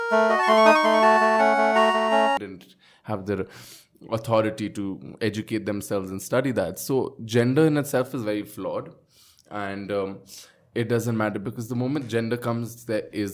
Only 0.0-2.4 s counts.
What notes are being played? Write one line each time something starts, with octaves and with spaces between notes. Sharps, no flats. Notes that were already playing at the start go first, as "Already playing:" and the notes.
Already playing: A#4
A3
F#4 D#5
A5 C#6
A3 C6
C#6
D#4 D#6
C#6
A3 C6
C#6
F#4 A5
A3
C#4 F#5
A3
F#4 A#5
A3
C#4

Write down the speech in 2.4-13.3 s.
didn't have their authority to educate themselves and study that. So gender in itself is very flawed, and um, it doesn't matter because the moment gender comes, there is